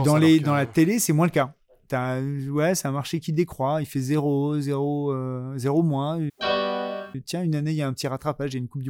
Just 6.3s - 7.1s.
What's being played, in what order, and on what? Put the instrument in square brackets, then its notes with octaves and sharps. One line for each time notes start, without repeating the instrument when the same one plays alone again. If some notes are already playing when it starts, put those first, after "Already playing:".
[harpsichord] G3 F#4 G5 [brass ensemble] B3 G4 D#5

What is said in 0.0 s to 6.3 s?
Et dans, les, dans la télé, c'est moins le cas ouais, c'est un marché qui décroît, il fait 0, 0, 0 moins.